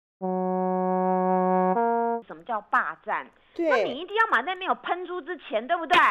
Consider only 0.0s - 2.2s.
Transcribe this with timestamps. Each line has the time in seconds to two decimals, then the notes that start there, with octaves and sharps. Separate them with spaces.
0.23 F#3
1.75 A#3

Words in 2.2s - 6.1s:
什么叫霸占？那你一定要买在没有喷出之前，对不对？。